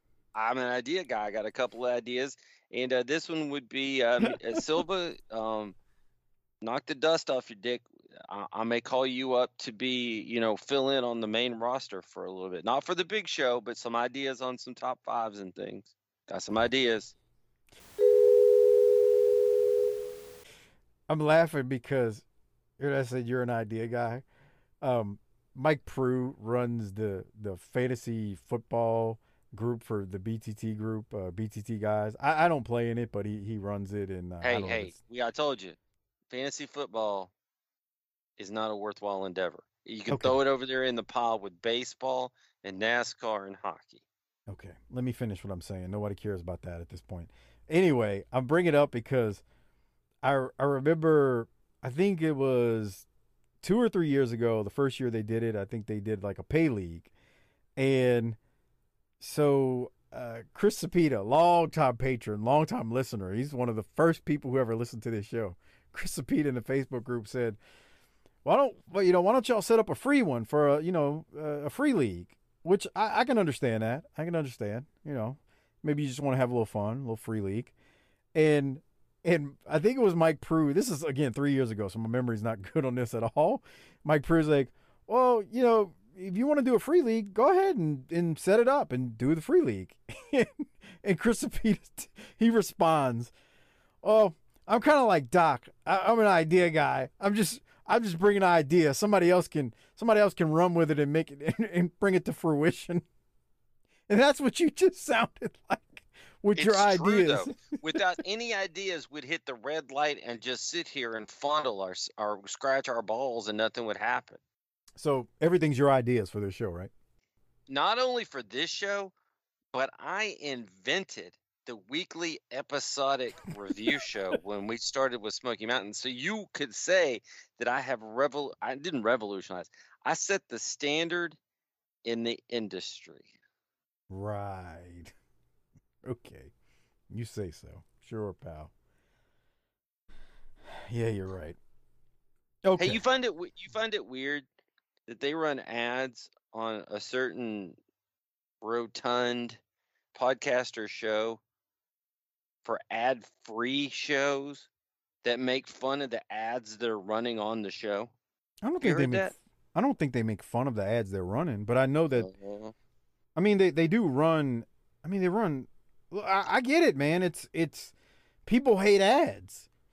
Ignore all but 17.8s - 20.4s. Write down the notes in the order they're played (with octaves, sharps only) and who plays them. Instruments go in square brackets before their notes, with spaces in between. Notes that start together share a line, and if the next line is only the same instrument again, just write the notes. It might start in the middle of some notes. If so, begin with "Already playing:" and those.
[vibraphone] G#4 B4